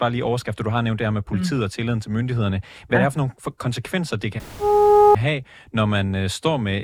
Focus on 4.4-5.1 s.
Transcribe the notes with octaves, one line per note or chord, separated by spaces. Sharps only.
G#4